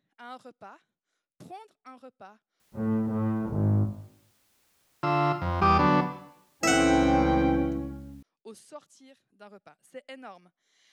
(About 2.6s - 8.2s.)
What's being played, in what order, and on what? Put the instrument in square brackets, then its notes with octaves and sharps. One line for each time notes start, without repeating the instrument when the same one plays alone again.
[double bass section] A2
A2
G#1
[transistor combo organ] D3 F4 E6
F2
E2 G3 G4 D6 D#6
D3 F#3 B3 D4
[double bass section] C#2 C#4 [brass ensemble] A2 C4 G5 [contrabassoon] E3 [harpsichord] E5 F#5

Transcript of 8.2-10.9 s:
au sortir d'un repas. C'est énorme.